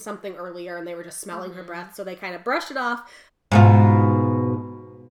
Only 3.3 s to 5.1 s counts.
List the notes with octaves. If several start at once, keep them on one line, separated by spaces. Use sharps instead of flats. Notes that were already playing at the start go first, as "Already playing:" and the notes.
G#2 B2 F4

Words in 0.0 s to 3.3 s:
something earlier and they were just smelling her mm-hmm. breath. So they kind of brushed it off